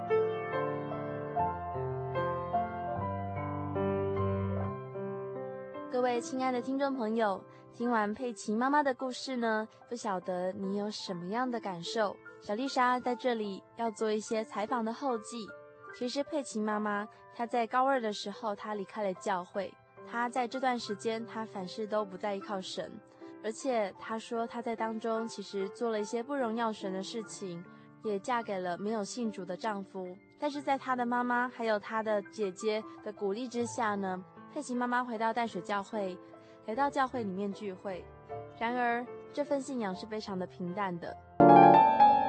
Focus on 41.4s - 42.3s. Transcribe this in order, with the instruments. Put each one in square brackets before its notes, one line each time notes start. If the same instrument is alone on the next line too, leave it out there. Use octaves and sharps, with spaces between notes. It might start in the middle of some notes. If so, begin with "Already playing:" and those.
Already playing: [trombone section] D3 F#3 A#3 D4 F4
[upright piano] G#5
G5
G#5
A5
G#5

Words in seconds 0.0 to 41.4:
各位亲爱的听众朋友，听完佩奇妈妈的故事呢，不晓得你有什么样的感受？小丽莎在这里要做一些采访的后记。其实佩奇妈妈她在高二的时候，她离开了教会。他在这段时间，他凡事都不再依靠神，而且他说他在当中其实做了一些不荣耀神的事情，也嫁给了没有信主的丈夫。但是在他的妈妈还有他的姐姐的鼓励之下呢，佩奇妈妈回到淡水教会，来到教会里面聚会。然而这份信仰是非常的平淡的，